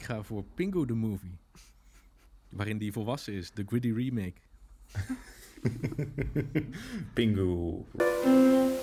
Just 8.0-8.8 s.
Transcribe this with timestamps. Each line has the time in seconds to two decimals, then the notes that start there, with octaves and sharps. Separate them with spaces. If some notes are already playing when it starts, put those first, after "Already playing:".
Already playing: F4 B4 D5
8.24 C4